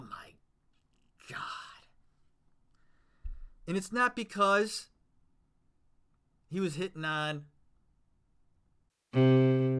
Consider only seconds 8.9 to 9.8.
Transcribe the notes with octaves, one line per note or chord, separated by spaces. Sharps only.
C3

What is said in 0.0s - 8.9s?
my God. And it's not because he was hitting on